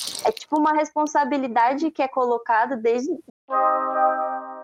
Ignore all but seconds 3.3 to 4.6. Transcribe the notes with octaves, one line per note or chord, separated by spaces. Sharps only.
C4 D#4 G4 C5 D#5
D#5 G5